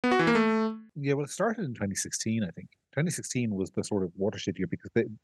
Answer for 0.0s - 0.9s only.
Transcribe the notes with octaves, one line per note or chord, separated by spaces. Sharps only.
B3
F#4
E3
A#3
A3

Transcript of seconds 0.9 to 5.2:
Yeah, well, it started in 2016, I think. 2016 was the sort of watershed year because the,